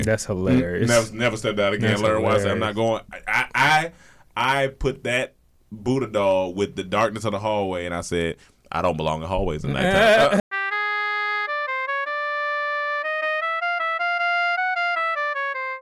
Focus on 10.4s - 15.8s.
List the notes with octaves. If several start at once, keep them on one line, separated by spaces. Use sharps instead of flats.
G4
G#4
D5
C5
C#5
D5
D#5
D#5
E5
F5
E5
F5
F5
F#5
F5
E5
D5
C#5
C5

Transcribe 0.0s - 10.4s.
That's hilarious. Never, never stepped out again. That's Learn why I said I'm not going. I, I, I put that Buddha doll with the darkness of the hallway, and I said. I don't belong in hallways at nighttime.